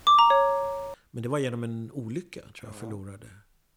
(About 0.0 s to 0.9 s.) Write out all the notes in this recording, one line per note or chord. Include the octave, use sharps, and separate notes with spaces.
D6
A#5
C#5